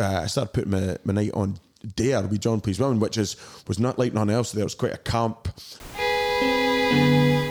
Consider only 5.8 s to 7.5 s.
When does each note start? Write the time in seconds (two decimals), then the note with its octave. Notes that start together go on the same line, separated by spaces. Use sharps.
5.96 G#4 B4
6.41 C4
6.91 F#2 D3 B3